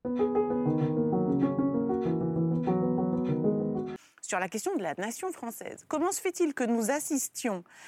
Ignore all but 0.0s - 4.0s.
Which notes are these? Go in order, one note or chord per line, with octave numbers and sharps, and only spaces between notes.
B3
G#4
G#4
B3
D#3
D#3
A#3
F#3
C#3
C#4
C#4
A#3
F#4
E3
E3
E3
B3
F#3
B3
F#3
B3
D#3
G#3
B3
F#4